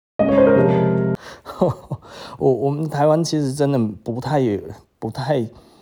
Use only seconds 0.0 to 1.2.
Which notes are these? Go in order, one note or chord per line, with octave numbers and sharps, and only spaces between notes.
C#3 G#3 D#5
C#5
C5
A#4
C3 F3 G#3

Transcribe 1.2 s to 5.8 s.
我我们台湾其实真的不太不太。